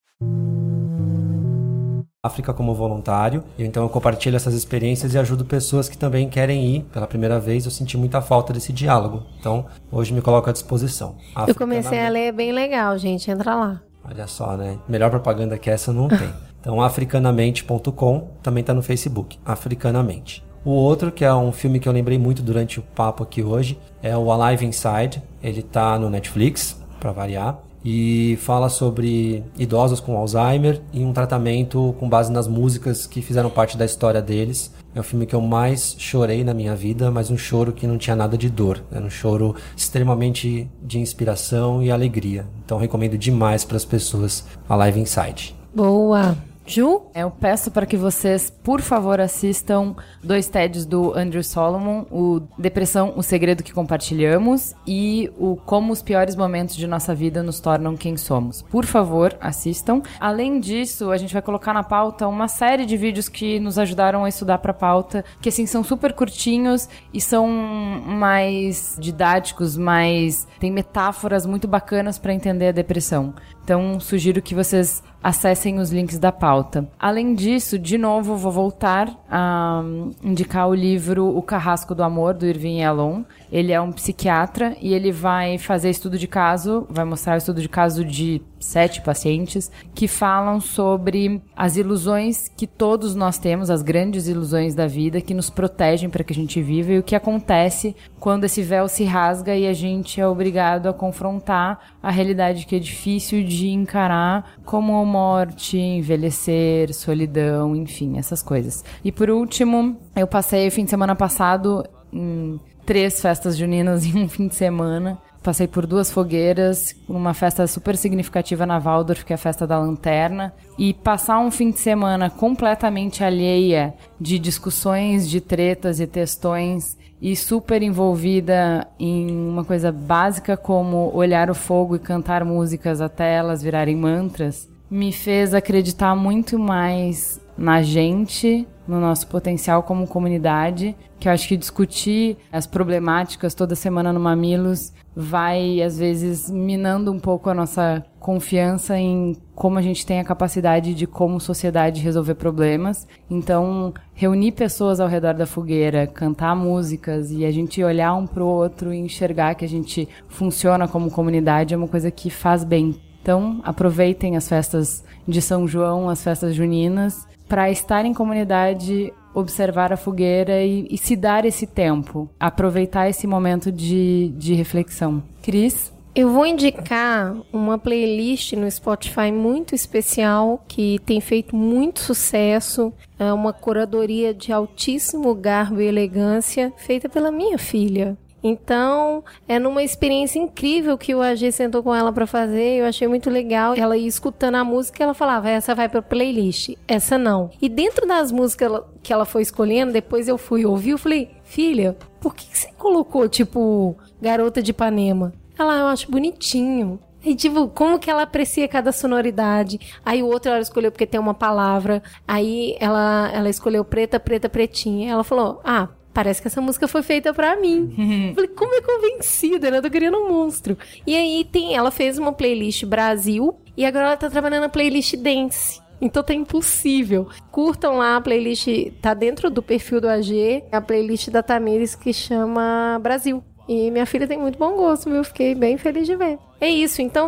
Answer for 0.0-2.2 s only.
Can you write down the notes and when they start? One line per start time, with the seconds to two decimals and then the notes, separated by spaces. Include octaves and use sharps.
0.21 A#2 E3
0.98 G#2
1.43 B2